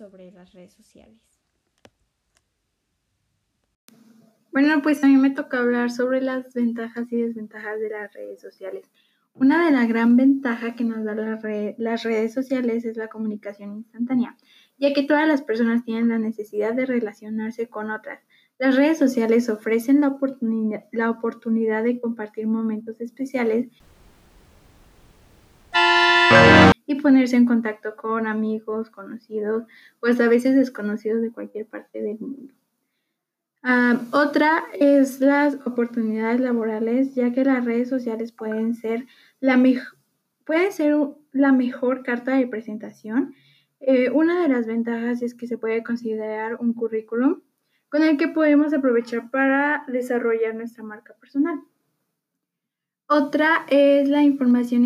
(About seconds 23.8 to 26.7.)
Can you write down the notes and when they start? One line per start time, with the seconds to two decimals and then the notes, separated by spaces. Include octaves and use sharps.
25.74 F4 A5 B5
26.31 F#2 A#2 D#3 C#5 G6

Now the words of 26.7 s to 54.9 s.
y ponerse en contacto con amigos, conocidos o hasta a veces desconocidos de cualquier parte del mundo. Ah, otra es las oportunidades laborales, ya que las redes sociales pueden ser la, ser la mejor carta de presentación. Eh, una de las ventajas es que se puede considerar un currículum con el que podemos aprovechar para desarrollar nuestra marca personal. Otra es la información